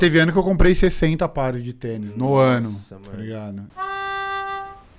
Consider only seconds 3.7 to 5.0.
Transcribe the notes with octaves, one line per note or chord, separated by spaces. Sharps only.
G4